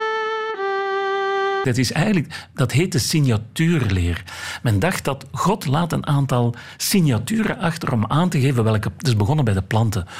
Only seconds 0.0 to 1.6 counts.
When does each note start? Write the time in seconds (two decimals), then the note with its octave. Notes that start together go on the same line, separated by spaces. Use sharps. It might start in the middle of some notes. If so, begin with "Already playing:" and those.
Already playing: A4
0.57 G4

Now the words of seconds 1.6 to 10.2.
Dat, is eigenlijk, dat heet de signatuurleer. Men dacht dat God laat een aantal signaturen achter om aan te geven welke... Het is begonnen bij de planten.